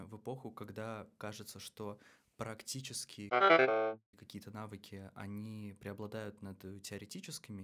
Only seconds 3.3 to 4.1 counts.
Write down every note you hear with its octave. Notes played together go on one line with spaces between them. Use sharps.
B2
G3
E3
C3
A2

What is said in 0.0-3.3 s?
в эпоху, когда кажется, что практические